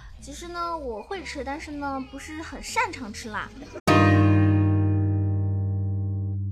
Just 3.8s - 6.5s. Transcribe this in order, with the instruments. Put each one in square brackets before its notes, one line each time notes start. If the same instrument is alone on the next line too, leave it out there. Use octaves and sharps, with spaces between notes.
[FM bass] G2 [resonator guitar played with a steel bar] D#3 G3 F4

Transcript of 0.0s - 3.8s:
其实呢，我会吃，但是呢，不是很擅长吃辣，